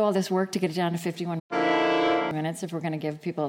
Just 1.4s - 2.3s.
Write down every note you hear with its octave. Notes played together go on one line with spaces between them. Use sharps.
D3 F3 A#3 D#4 E4